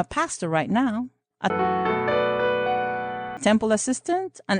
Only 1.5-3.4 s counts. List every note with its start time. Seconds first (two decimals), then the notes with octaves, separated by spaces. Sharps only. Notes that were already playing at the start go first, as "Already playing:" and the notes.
Already playing: F#2 E3 A3 A4 B4 F#5
1.59 F#4
1.85 B2 A3 A4
2.08 D5
2.11 B4
2.39 B4
2.66 F#5